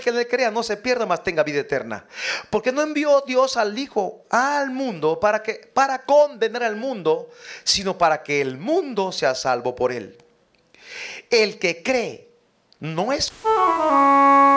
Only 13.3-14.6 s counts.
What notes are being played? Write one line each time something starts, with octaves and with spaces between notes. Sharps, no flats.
A4
F#4
E4
D#4
C#4